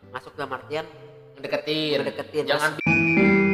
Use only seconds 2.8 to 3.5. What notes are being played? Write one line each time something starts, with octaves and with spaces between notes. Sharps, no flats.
D7
E3 D#7
D7
G3 C7
C#7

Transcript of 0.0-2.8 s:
Masuk dalam artian ngedeketin. Ngedeketin, jangan masuk.